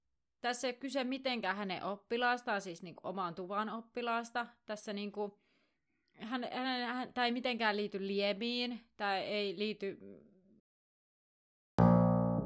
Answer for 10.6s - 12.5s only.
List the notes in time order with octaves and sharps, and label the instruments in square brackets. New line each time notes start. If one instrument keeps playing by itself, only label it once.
[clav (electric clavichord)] A#1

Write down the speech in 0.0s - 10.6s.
tässä ei kyse mitenkään hänen oppilaastaan, siis niin kuin omaan tuvan oppilaasta. Tässä niin kuin, hän, hän, hän, tämä ei mitenkään liity liemiin, tai ei liity,